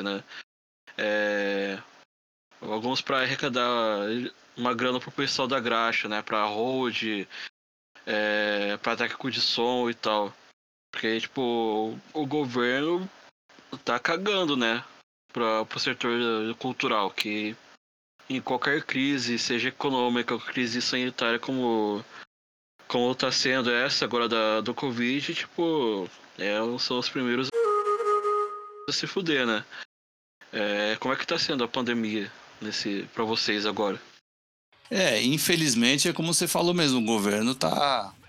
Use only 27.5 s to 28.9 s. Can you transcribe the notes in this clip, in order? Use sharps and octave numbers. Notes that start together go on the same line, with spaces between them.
A#4
G#4
G#4
A#4
G#4
G#4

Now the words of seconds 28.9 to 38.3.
a se fuder, né? É, como é que tá sendo a pandemia nesse para vocês agora? É, infelizmente é como você falou mesmo, o governo tá